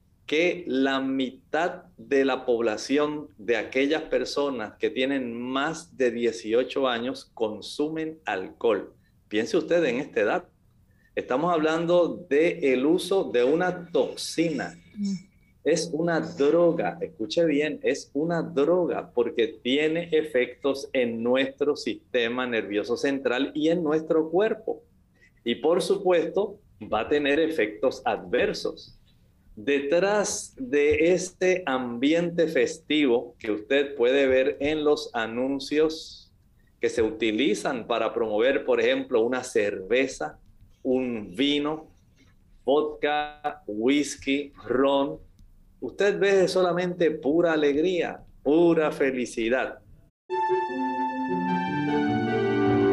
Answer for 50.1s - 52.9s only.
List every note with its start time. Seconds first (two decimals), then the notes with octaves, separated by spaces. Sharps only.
50.29 F#4 A5
50.49 F#4
50.69 C4 A5
50.88 C4
51.08 C4
51.28 F#3
51.47 F#3 G5
51.67 D3
51.87 A3 F#5
52.07 A#2
52.27 A3 G4
52.46 D4
52.66 A#2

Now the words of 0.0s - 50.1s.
que la mitad de la población de aquellas personas que tienen más de 18 años consumen alcohol. Piense usted en esta edad. Estamos hablando del el uso de una toxina. Es una droga, escuche bien, es una droga porque tiene efectos en nuestro sistema nervioso central y en nuestro cuerpo. Y por supuesto, va a tener efectos adversos Detrás de este ambiente festivo que usted puede ver en los anuncios que se utilizan para promover, por ejemplo, una cerveza, un vino, vodka, whisky, ron, usted ve solamente pura alegría, pura felicidad,